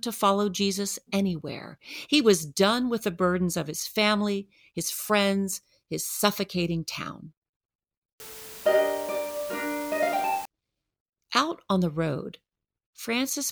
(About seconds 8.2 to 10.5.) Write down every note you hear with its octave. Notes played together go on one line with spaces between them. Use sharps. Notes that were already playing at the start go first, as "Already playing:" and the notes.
Already playing: A4
D4 G4 A#4 D#5
D5
D4 F4 A#4
D#5
F5
G5
A5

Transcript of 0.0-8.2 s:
to follow Jesus anywhere. He was done with the burdens of his family, his friends, his suffocating town.